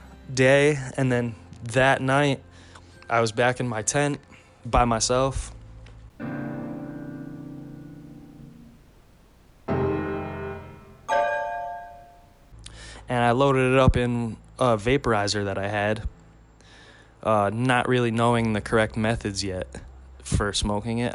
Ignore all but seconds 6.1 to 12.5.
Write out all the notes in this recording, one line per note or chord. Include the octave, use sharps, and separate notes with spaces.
C#3 E3 A#3 C4 D4
F1 C3 D#3 G#3 D#4
C#5 D5 F5 A5 D6